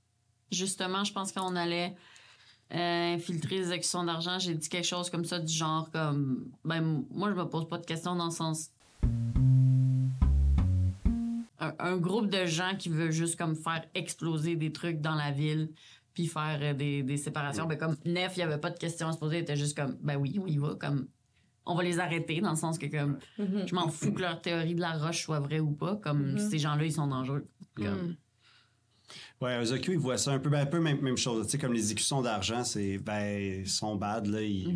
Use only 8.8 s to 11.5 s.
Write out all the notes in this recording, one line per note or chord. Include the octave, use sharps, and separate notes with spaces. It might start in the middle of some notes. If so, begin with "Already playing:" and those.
A#2
C3
C#2
F#2
A#3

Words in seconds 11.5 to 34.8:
Un, un groupe de gens qui veut juste comme faire exploser des trucs dans la ville puis faire euh, des, des séparations. Ben, comme Nef, il y avait pas de questions à se poser. Il était juste comme, ben oui, on y va. Comme, on va les arrêter dans le sens que, comme, je m'en fous que leur théorie de la roche soit vraie ou pas. Comme, ces gens-là, ils sont dangereux. Comme, Ouais, Ozokyo, il voit ça un peu, ben, un peu même, même chose. Tu sais, comme les écussons d'argent, c'est, ben, ils sont bad, là, ils Mhm.